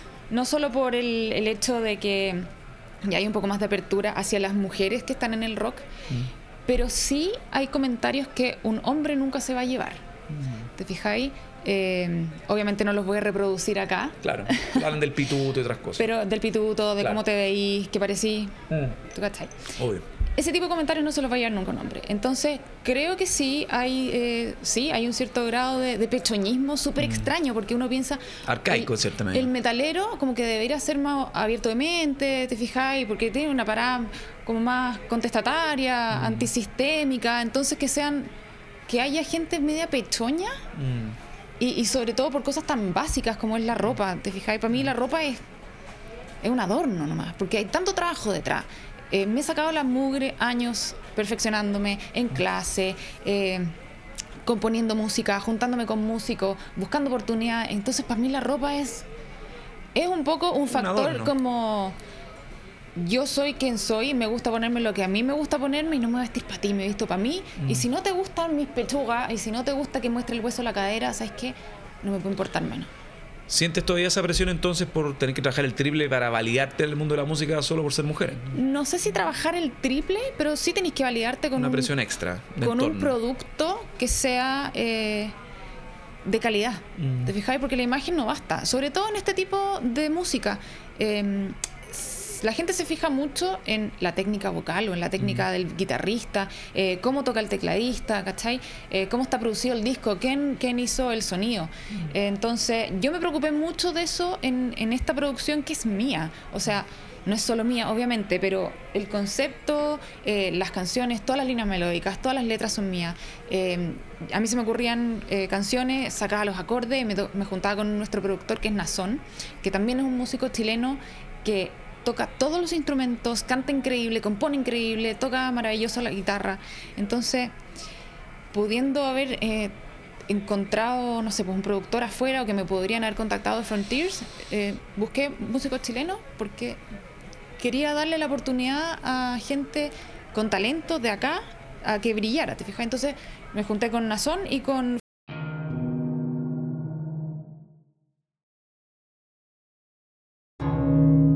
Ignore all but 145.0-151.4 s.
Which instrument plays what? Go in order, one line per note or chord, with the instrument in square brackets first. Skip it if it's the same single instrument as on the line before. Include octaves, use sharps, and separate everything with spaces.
[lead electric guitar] C#2 D#3
[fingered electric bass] B2
[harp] C#2 B2 D#3 C#5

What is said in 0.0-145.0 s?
No solo por el, el hecho de que ya hay un poco más de apertura hacia las mujeres que están en el rock, pero sí hay comentarios que un hombre nunca se va a llevar. ¿Te fijáis? Eh, obviamente no los voy a reproducir acá, Claro, hablan del pituto y otras cosas. pero del pituto, de Claro. cómo te veís, que parecís, Mm, ¿tú cachai? obvio. Ese tipo de comentarios no se los va a llevar nunca un hombre. Entonces, creo que sí hay, eh, sí, hay un cierto grado de, de pechoñismo súper extraño, porque uno piensa... Mm. Arcaico, en cierta medida. El metalero como que debería ser más abierto de mente, ¿te fijáis? Porque tiene una parada como más Mm. contestataria, antisistémica, entonces que sean... Que haya gente media pechoña Mm. y, y sobre todo por cosas tan básicas como es la ropa, ¿te fijáis? Para mí la ropa es, es un adorno nomás, porque hay tanto trabajo detrás. Eh, me he sacado la mugre años perfeccionándome en clase, eh, componiendo música, juntándome con músicos, buscando oportunidades. Entonces para mí la ropa es, es un poco un factor como... Yo soy quien soy, me gusta ponerme lo que a mí me gusta ponerme y no me voy a vestir para ti, me visto para mí. Mm. Y si no te gustan mis pechugas y si no te gusta que muestre el hueso la cadera, ¿sabes qué? No me puede importar menos. ¿Sientes todavía esa presión entonces por tener que trabajar el triple para validarte en el mundo de la música solo por ser mujer? No sé si trabajar el triple, pero sí tenéis que validarte con, Una un, presión extra. con un producto que sea eh, de calidad. Mm. ¿Te fijáis? Porque la imagen no basta. Sobre todo en este tipo de música. Eh, la gente se fija mucho en la técnica vocal o en la técnica del guitarrista, eh, cómo toca el tecladista, ¿cachai? Eh, cómo está producido el disco, quién, quién hizo el sonido. Eh, entonces, yo me preocupé mucho de eso en, en esta producción que es mía. O sea, no es solo mía, obviamente, pero el concepto, eh, las canciones, todas las líneas melódicas, todas las letras son mías. Eh, a mí se me ocurrían eh, canciones, sacaba los acordes, me juntaba con nuestro productor que es Nazón, que también es un músico chileno que toca todos los instrumentos, canta increíble, compone increíble, toca maravilloso la guitarra. Entonces, pudiendo haber eh, encontrado, no sé, pues un productor afuera o que me podrían haber contactado de Frontiers, eh, busqué músicos chilenos porque quería darle la oportunidad a gente con talento de acá a que brillara, ¿te fijas? Entonces me junté con Nazón y con